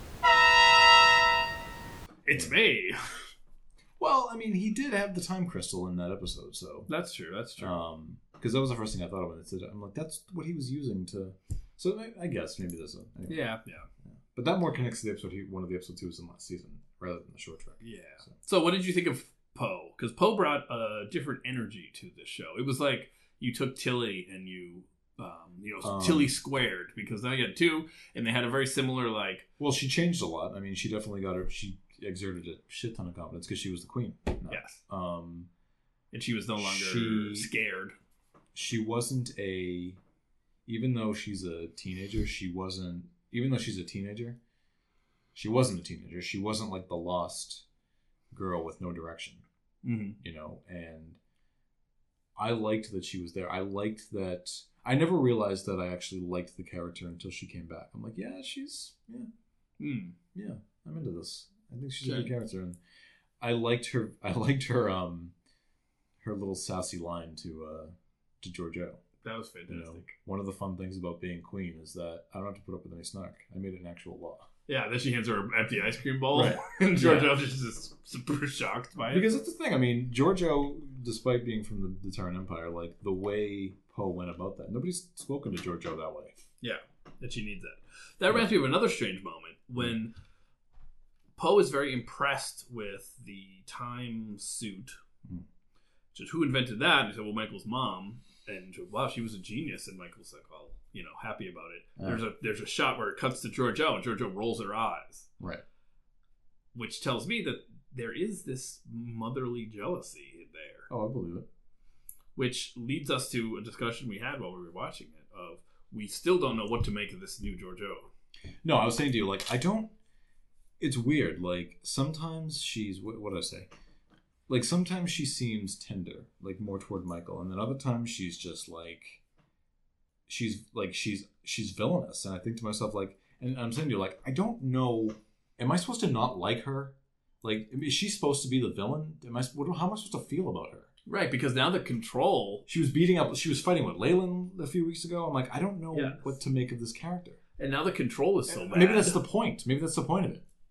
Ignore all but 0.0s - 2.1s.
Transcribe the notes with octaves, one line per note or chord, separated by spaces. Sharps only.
B4 E5 A#5